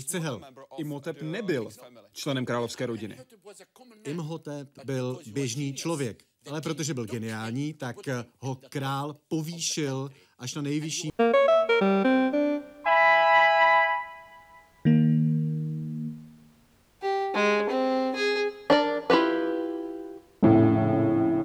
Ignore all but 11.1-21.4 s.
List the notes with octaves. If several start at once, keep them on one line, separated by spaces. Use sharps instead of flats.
A#3
C#5
E5
A#4
G3
C4
D4
E5 G#5 B5
D#3 A#3
G4
G#3
C4
G#4
D4 A#4 D5
E4 F4 G4 B4
A#1 F2 A2 C#3 A3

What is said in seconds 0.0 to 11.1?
cihel. Imhotep nebyl členem královské rodiny. Imhotep byl běžný člověk, ale protože byl geniální, tak ho král povýšil až na nejvyšší